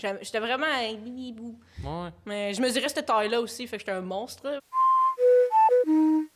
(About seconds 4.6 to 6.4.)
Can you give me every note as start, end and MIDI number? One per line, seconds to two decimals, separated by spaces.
4.74 5.08 84
5.19 5.41 71
5.52 5.68 81
5.70 5.82 71
5.86 6.18 63